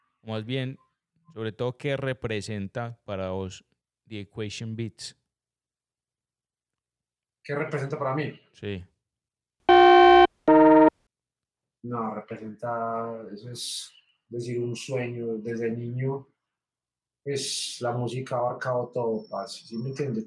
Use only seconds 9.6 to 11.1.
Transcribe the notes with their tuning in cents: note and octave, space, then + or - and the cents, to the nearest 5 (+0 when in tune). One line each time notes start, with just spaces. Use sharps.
F4 +30 G5 -25
D#4 +10 A#4 -25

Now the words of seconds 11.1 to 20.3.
No, representa, eso es decir, un sueño desde niño. Pues la música ha abarcado todo, parce, ¿sí me entiende?